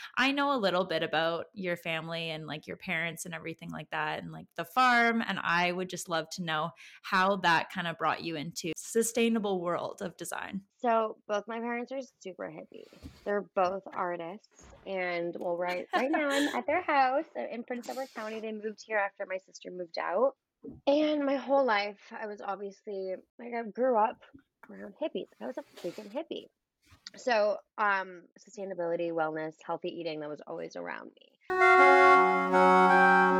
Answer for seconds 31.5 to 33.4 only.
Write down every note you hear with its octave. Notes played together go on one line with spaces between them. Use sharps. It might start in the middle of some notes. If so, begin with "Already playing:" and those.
Already playing: F#4
F5
C#4 F5
F#3
C#4 F#5
F#3 G5